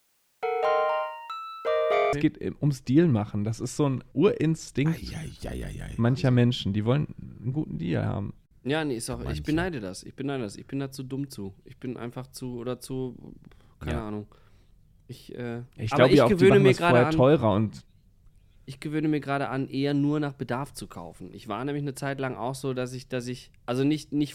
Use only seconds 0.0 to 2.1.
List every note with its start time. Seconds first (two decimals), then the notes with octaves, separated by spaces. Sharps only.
0.43 A4 A#4 F#5
0.63 D#5 G5 C6 F6
0.89 A#5
1.30 E6
1.65 A#4 C5 D#5 D6
1.90 G#4 E5 F5 D6 C#7 D7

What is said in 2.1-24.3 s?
Es geht ums Deal machen. Das ist so ein Urinstinkt Eieieiei. mancher Menschen. Die wollen einen guten Deal haben. Ja, nee, ist auch, Manche. ich beneide das. Ich beneide das. Ich bin da zu dumm zu. Ich bin einfach zu, oder zu, keine Ja. Ahnung. Ich, äh, Ich glaube ich ja auch, die gewöhne machen mir gerade teurer und ich gewöhne mir gerade an, eher nur nach Bedarf zu kaufen. Ich war nämlich eine Zeit lang auch so, dass ich, dass ich, also nicht, nicht